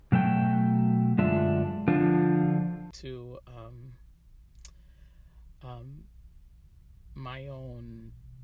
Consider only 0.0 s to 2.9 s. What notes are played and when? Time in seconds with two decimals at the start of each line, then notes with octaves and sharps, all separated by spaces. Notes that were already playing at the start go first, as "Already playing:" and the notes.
0.12 B2 F#3 A3 G5
1.18 F#2 D3 G#3 D4 F4 E5
1.88 D3 F3 D4 F4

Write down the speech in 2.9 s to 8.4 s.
to um um my own